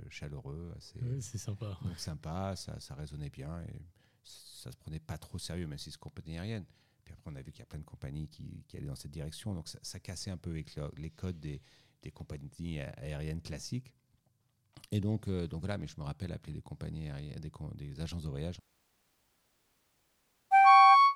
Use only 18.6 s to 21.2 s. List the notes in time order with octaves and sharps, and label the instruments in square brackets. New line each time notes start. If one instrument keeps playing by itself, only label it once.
[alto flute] G5
[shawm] C#6